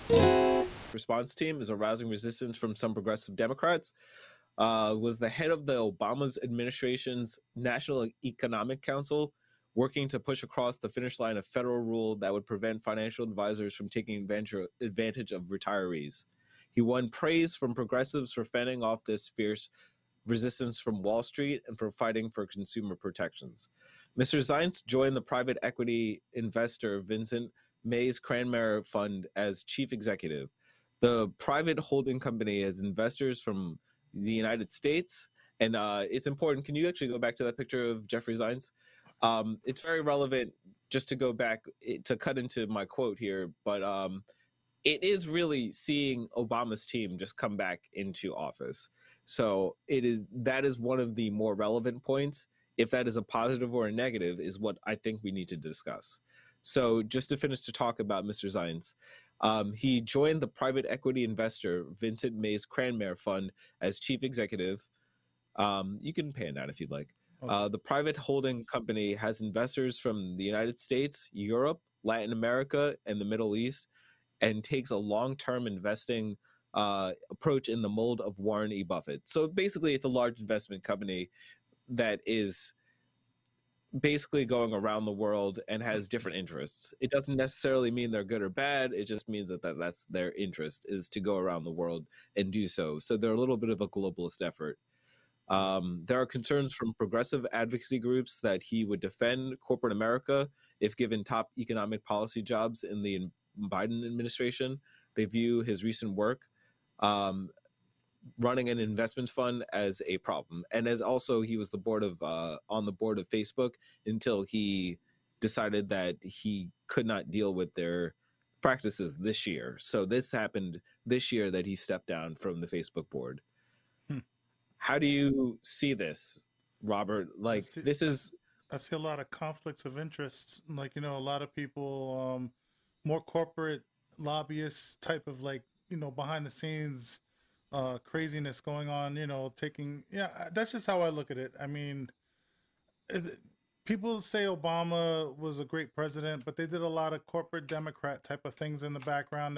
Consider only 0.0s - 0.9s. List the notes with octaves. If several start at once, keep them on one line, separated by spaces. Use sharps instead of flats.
C4 E4 F#4 G#4 A#4